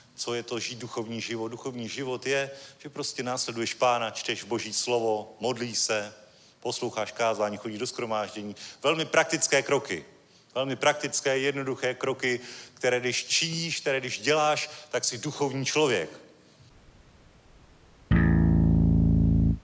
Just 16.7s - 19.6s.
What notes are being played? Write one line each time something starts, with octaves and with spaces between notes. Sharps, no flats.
A1 E2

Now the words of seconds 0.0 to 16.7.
co je to žít duchovní život. Duchovní život je, že prostě následuješ pána, čteš Boží slovo, modlíš se, posloucháš kázání, chodíš do skromáždění. Velmi praktické kroky. Velmi praktické, jednoduché kroky, které když činíš, které když děláš, tak jsi duchovní člověk.